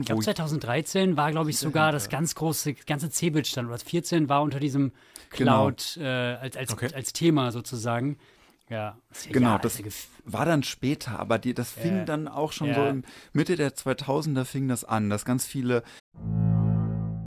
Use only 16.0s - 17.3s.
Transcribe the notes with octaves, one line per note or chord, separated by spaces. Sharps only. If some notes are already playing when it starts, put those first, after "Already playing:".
A1 A2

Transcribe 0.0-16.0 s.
Ich glaube 2013 war, glaube ich, sogar das ganz große, ganze Cebit stand, oder 14 war unter diesem genau. Cloud genau. äh, als, als, okay. als Thema sozusagen. Ja, genau, ja, das war dann später, aber die, das fing ja. dann auch schon ja. so im Mitte der 2000er fing das an, dass ganz viele